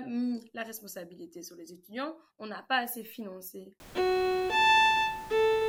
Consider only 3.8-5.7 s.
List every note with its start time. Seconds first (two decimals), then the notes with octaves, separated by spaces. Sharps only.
3.95 F#4
4.51 A5
5.30 A4